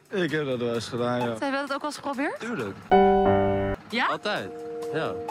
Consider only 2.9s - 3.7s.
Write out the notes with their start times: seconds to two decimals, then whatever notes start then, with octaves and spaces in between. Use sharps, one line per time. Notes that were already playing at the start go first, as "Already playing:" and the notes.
2.91 G3 F#5
3.25 G2